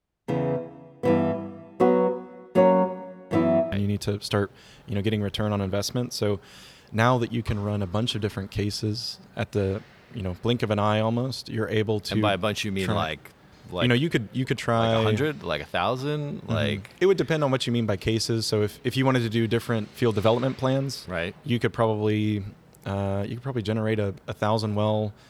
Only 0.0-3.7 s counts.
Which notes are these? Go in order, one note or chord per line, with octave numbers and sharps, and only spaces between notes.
E2 C#3 E3
G2 E3 B3
F#3 B3 F#4
F#3 A#3 C#4 F#4 C#5
F#2 E3 B3 E4